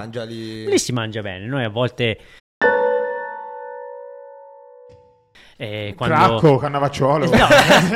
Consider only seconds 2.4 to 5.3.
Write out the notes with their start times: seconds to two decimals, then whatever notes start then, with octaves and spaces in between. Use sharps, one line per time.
2.62 B4 C#5 A5 A#5 F#6 A6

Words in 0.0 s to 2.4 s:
si mangia lì? Lì si mangia bene, noi a volte